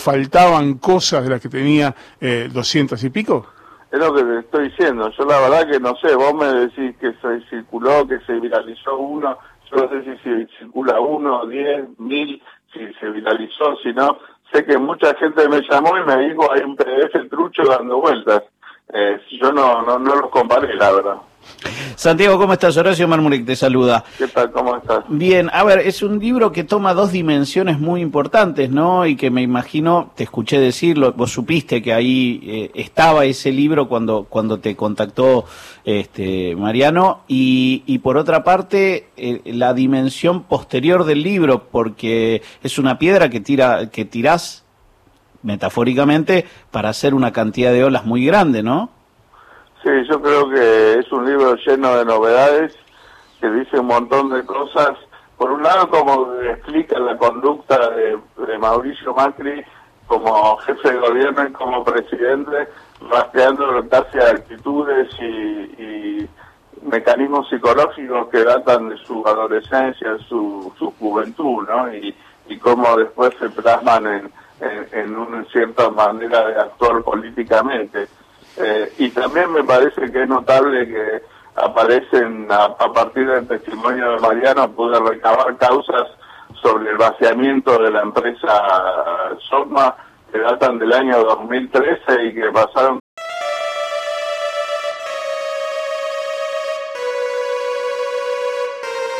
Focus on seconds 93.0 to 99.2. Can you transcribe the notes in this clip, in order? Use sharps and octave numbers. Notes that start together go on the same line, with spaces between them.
E5
F5
D5 E5
E5
C#5 D#5
B4 C#5
A#4 C5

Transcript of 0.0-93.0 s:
faltaban cosas de las que tenía eh, 200 y pico? Es lo que te estoy diciendo. Yo la verdad que no sé, vos me decís que se circuló, que se viralizó uno, yo no sé si se circula uno, diez, mil, si se viralizó, si no. Sé que mucha gente me llamó y me dijo, hay un PDF trucho dando vueltas. Eh, yo no, no, no los comparé, la verdad. Santiago, ¿cómo estás? Horacio Marmuric te saluda. ¿Qué tal? ¿Cómo estás? Bien, a ver, es un libro que toma dos dimensiones muy importantes, ¿no? Y que me imagino, te escuché decirlo, vos supiste que ahí eh, estaba ese libro cuando, cuando te contactó este, Mariano, y, y por otra parte, eh, la dimensión posterior del libro, porque es una piedra que, tira, que tirás metafóricamente para hacer una cantidad de olas muy grande, ¿no? Sí, yo creo que es un libro lleno de novedades, que dice un montón de cosas. Por un lado, como explica la conducta de, Mauricio Macri como jefe de gobierno y como presidente, rastreando casi actitudes y, mecanismos psicológicos que datan de su adolescencia, su, su juventud, ¿no? Y, y cómo después se plasman en, en una cierta manera de actuar políticamente. Eh, y también me parece que es notable que aparecen a, partir del testimonio de Mariano, pude recabar causas sobre el vaciamiento de la empresa Sogma que datan del año 2013 y que pasaron